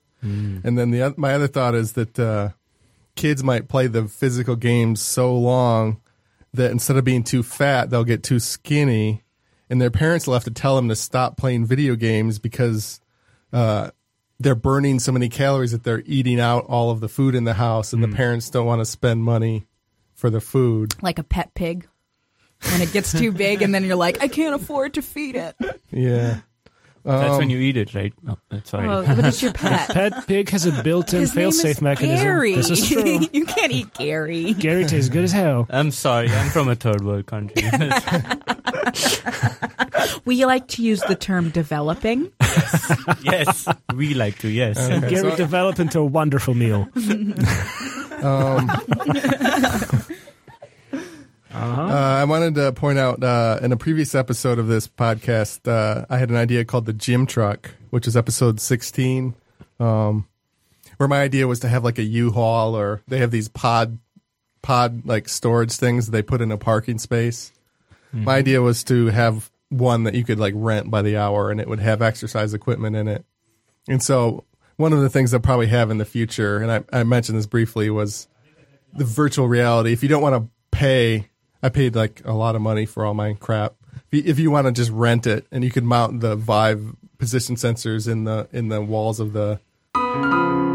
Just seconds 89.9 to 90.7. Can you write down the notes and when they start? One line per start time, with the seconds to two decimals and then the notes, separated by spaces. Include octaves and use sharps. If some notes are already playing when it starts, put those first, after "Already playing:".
89.95 B3 B5 D#6
90.14 C#3
90.23 F6
90.31 F3 B5 D#6
90.49 C#3